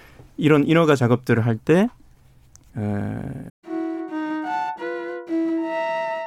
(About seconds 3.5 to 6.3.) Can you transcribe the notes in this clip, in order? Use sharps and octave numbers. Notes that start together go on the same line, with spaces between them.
E4 F#4
D#4
F#5 A5
F4 B4
E4
E5 A#5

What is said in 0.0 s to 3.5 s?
이런 인허가 작업들을 할때 에,